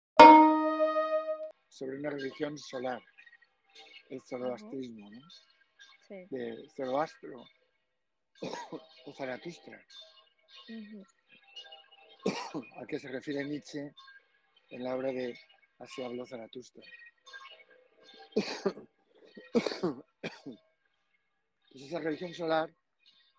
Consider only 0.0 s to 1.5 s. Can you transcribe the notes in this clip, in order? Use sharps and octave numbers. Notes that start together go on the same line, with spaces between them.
D#4 D#5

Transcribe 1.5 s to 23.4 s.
sobre una religión solar, el zoroastrismo, ¿no? sí. De Zoroastro o Zaratustra. A que se refiere Nietzsche en la obra de Así habló Zaratustra. Pues esa religión solar